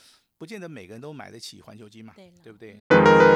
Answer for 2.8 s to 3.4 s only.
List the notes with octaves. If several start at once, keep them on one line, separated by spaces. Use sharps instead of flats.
F2 D#3 G#3 D#4 B4
A#4
B4